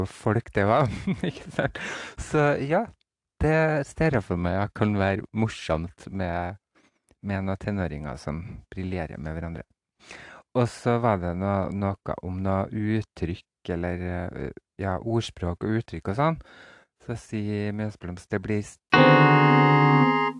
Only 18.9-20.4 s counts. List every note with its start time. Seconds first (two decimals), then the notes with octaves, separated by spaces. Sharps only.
18.94 D3 D#3 B3 C4 F#4 G#4 A#5 C6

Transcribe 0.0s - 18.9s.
jo folk, det òg. Ikke sant? Så ja, det ser jeg for meg kan være morsomt med, med noen tenåringer som briljerer med hverandre. Og så var det noe, noe om noe uttrykk eller eh, ja, ordspråk og uttrykk og sånn, så sier Mjøsblomst det